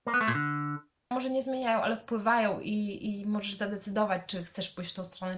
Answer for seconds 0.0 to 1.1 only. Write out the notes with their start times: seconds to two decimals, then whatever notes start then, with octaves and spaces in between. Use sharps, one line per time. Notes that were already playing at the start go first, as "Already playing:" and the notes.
0.07 A#3
0.14 B3
0.21 A3
0.28 A#2
0.35 D3